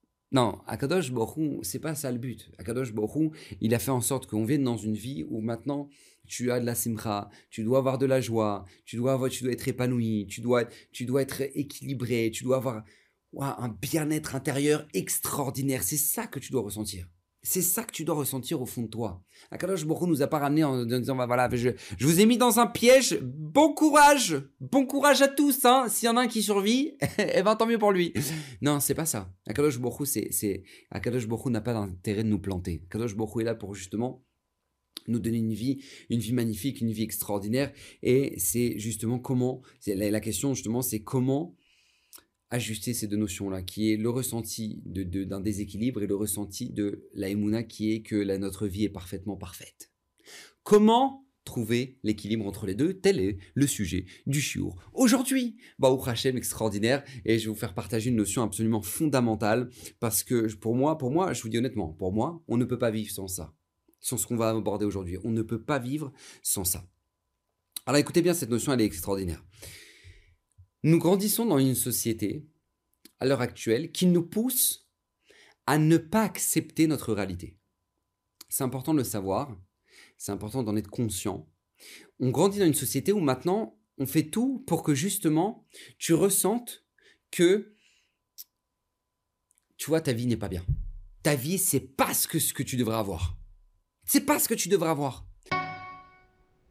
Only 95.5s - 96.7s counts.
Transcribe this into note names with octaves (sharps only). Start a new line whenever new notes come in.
F#4